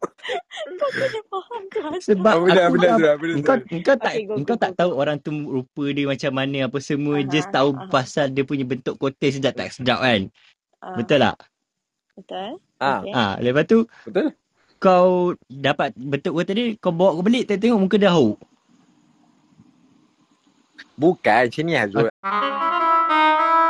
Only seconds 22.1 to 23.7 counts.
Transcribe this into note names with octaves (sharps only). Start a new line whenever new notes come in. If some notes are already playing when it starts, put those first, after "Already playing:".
G3
G#3
C#4
E4
F4
E4
D#4
E4